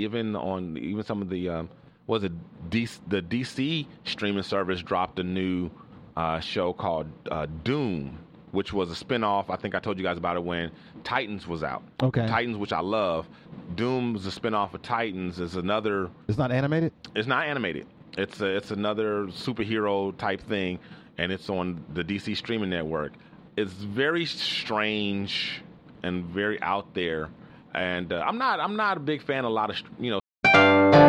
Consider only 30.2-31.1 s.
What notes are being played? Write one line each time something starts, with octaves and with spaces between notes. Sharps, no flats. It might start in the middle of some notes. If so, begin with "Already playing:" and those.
G5
G2 F5
D3 F3